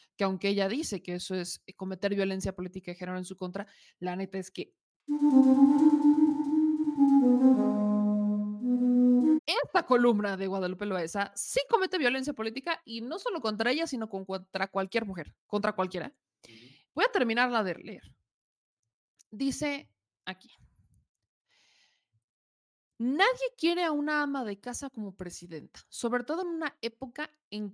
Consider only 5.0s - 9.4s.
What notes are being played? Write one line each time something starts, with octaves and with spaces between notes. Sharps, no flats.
D4
D4
C4
C4
C#4
D4
D#4
D4
D4
D#4
C#4
D4
D4
D#4
D#4
D4
C#4
C#4
B3
C4
G#3
B3
B3
D#4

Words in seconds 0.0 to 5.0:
que aunque ella dice que eso es cometer violencia política de género en su contra, la neta es que